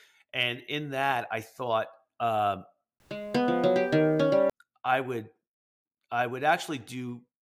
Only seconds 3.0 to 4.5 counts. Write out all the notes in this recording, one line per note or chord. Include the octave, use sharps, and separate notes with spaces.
G#3
B3
F3
F#3
G4
D#3
C#4
G3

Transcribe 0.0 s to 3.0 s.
and in that, I thought um,